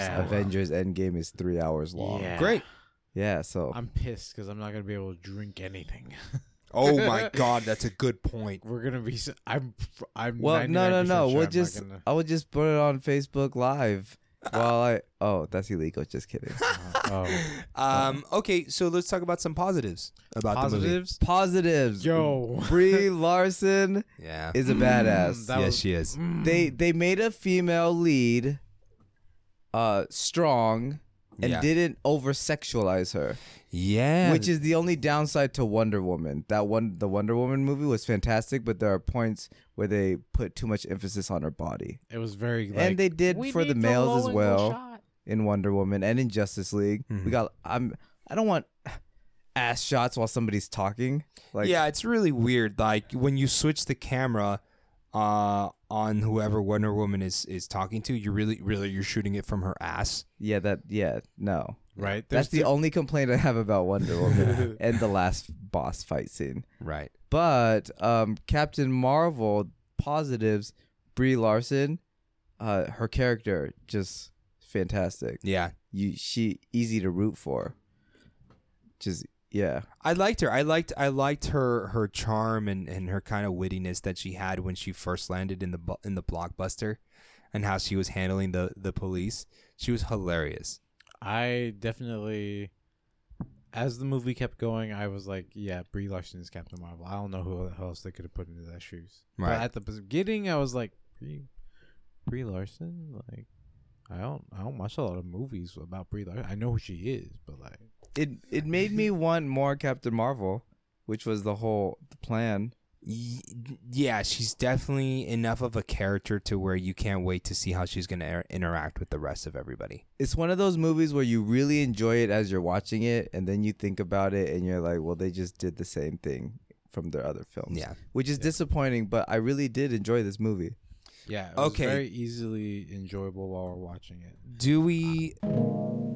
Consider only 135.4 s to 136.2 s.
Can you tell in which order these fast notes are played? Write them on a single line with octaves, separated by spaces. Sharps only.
G#3 E3 D3 A#2 A#3